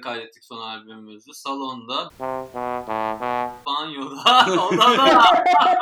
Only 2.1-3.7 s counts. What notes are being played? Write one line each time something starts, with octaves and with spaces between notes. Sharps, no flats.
C3
B2
A2
B2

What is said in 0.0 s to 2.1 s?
kaydettik son albümümüzü. Salonda,